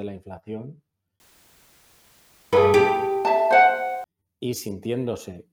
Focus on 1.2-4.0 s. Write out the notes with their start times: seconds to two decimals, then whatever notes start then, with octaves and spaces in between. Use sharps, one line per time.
2.53 G2 A3 G#4 B4 B5
2.74 G4
3.25 E5 A5
3.50 C5 F#5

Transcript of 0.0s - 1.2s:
la inflación